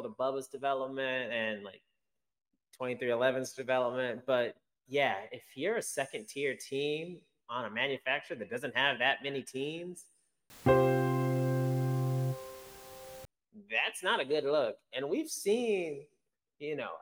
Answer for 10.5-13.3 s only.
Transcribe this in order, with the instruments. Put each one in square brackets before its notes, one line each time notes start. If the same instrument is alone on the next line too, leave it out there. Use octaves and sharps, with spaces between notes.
[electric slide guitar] C3 F4 [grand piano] G4 C5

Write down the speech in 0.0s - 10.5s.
to Bubba's development and like 2311's development, but yeah, if you're a second tier team on a manufacturer that doesn't have that many teams,